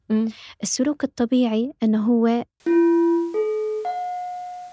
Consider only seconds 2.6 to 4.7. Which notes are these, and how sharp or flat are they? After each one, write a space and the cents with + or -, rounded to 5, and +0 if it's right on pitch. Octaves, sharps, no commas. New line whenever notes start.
E4 +45
A4 -40
F#5 -45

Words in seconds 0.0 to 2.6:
م. السلوك الطبيعي إنه هو